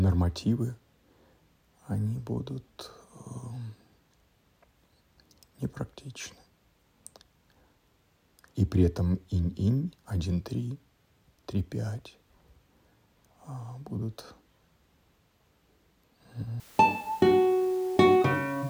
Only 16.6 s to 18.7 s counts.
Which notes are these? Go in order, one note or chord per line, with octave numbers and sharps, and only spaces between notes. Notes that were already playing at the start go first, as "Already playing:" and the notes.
A5
F#4
F#4
C#3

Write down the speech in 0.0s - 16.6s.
нормативы они будут э, непрактичны. И при этом инь-инь 1-3, 3-5 э, будут